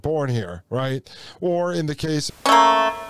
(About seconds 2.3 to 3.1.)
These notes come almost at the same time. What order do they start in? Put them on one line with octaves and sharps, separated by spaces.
C#4 A3 A#3